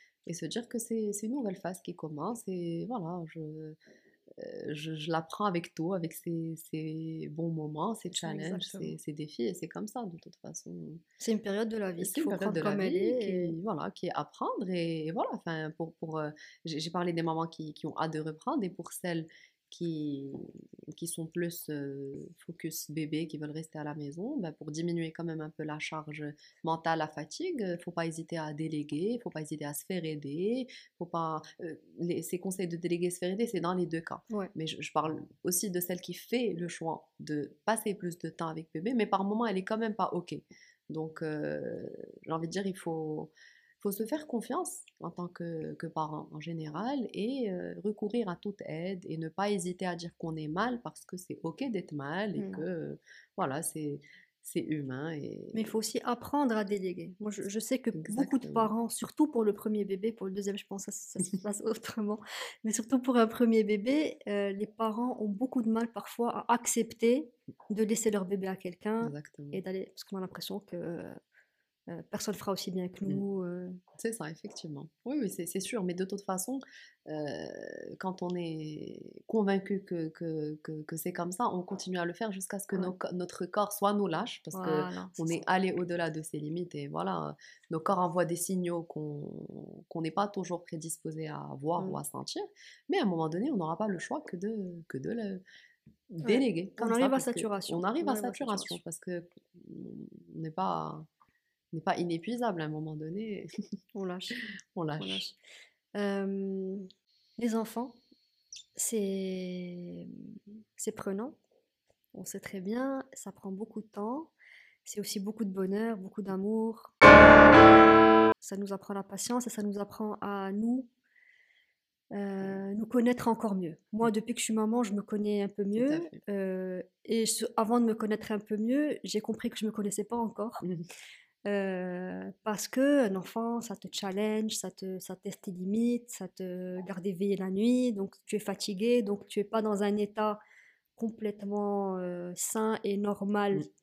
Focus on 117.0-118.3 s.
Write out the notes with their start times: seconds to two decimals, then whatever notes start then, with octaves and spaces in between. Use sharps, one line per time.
117.02 D1 G#3 D4 C5 A6 C#7
117.52 A2 E4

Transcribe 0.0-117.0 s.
et se dire que c'est une nouvelle phase qui commence. Et voilà, je, je, je la prends avec tout, avec ses, ses bons moments, ses challenges, ses, ses défis. Et c'est comme ça, de toute façon. C'est une période de la vie C'est qu'il une faut prendre comme elle vie est. et- qui, voilà, qui est à prendre. Et, et voilà, enfin, pour, pour, euh, j'ai j'ai parlé des mamans qui, qui ont hâte de reprendre. Et pour celles qui, qui sont plus euh, focus bébé, qui veulent rester à la maison, ben, pour diminuer quand même un peu la charge mentale, la fatigue, il faut pas hésiter à déléguer, il faut pas hésiter à se faire aider. Faut pas, euh, les, ces conseils de déléguer, se faire aider, c'est dans les deux cas. Ouais. Mais je, je parle aussi de celle qui fait le choix de passer plus de temps avec bébé, mais par moment, elle est quand même pas OK. Donc, euh, j'ai envie de dire, il faut, faut se faire confiance en tant que, que parent en général et euh, recourir à toute aide et ne pas hésiter à dire qu'on est mal parce que c'est OK d'être mal et que, euh, voilà, c'est c'est humain. Et... Mais il faut aussi apprendre à déléguer. Moi, je, je sais que beaucoup de parents, surtout pour le premier bébé, pour le deuxième, je pense que ça, ça se passe autrement, mais surtout pour un premier bébé, euh, les parents ont beaucoup de mal parfois à accepter de laisser leur bébé à quelqu'un et d'aller, parce qu'on a l'impression que euh, personne fera aussi bien que Mm. nous. euh. C'est ça, effectivement. Oui, oui, c'est sûr. Mais de toute façon, euh, quand on est convaincu que, que, que, que c'est comme ça, on continue à le faire jusqu'à ce que Ouais. nos notre corps soit nous lâche, parce Voilà, on ça. est allé au-delà de ses limites. Et voilà, nos corps envoient des signaux qu'on qu'on n'est pas toujours prédisposé à voir Mm. ou à sentir. Mais à un moment donné, on n'aura pas le choix que de, que de le déléguer. On comme ça, arrive à saturation. On arrive On à saturation, parce que on n'est pas, on n'est pas inépuisable à un moment donné. On lâche. On on lâche. Euh, les enfants, c'est c'est prenant. On sait très bien, ça prend beaucoup de temps. C'est aussi beaucoup de bonheur, beaucoup d'amour.